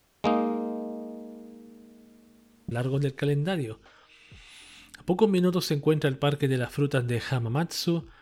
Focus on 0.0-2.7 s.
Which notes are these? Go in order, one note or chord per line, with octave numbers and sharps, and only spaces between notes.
G#3 A#3 D#4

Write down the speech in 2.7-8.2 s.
largos del calendario. A pocos minutos se encuentra el Parque de las Frutas de Hamamatsu,